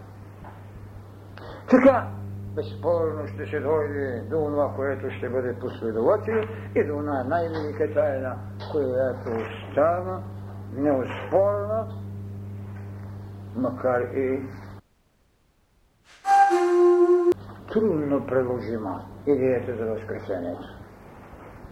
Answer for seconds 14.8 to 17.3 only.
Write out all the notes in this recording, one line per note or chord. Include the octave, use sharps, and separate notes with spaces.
G5
F4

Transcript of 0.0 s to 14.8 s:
така безспорно ще се дойде до това, което ще бъде последовател и до една най-велика тайна, която остана неоспорна макар и